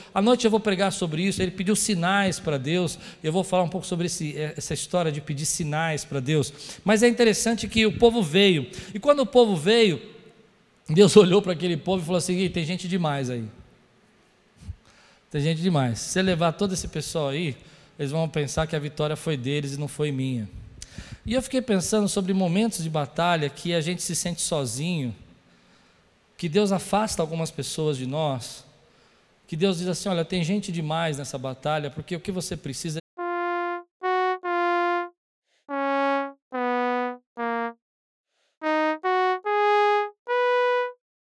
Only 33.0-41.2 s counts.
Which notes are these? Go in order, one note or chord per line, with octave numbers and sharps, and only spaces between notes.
F4
F#4
F4
C#4
B3
A#3
D#4
F#4
G#4
B4